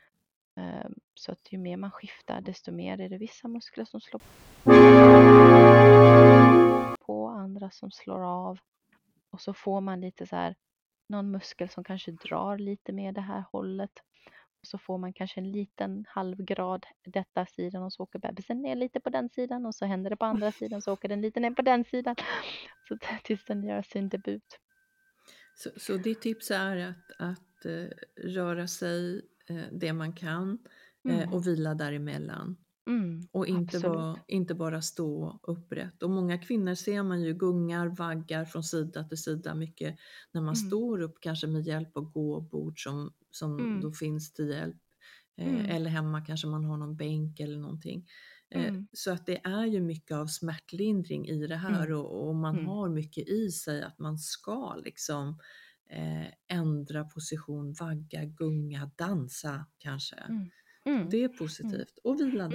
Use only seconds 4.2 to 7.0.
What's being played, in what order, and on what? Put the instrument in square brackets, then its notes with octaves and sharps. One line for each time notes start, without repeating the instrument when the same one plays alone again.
[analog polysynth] A#2 C4 F4 G#4 D5 C#6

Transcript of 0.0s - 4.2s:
Um, Så att ju mer man skiftar desto mer är det vissa muskler som slår